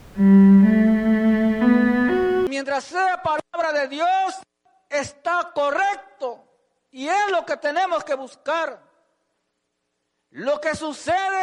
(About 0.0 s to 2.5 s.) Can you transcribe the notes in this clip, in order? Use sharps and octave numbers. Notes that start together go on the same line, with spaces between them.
G3
A3
B3
F#4